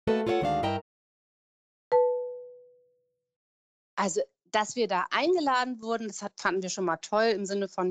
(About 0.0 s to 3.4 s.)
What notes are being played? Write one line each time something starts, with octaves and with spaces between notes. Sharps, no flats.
A3 A#3 F#4 A4 B4 D#5
F4 A4 C#5 F5 F#5
D2 D#3 G#3 D4 F#4 F5
G2 E4 A#4 D#5 G5 A#5
B4 A5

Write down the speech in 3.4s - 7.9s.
Also dass wir da eingeladen wurden, das hat, fanden wir schon mal toll im Sinne von,